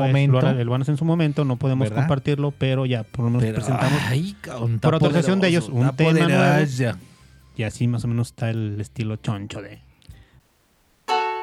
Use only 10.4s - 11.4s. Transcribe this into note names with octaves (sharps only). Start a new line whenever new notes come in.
F#4 A4 C#5